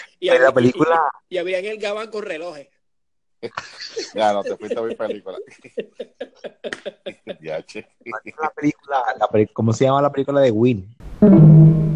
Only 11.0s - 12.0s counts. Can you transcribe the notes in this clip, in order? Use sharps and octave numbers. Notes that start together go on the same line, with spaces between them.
G#3
G3
E4
D#3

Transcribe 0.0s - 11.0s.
y, En la había- película, y, y había en el gabán con relojes. Ya, no, te fuiste a mi película. La película, la peli- ¿cómo se llama la película de Win?